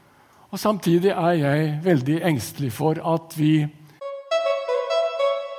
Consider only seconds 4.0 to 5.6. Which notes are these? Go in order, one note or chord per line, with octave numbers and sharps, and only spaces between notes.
C#5
E5
C#5
B4
C#5
E5
C#5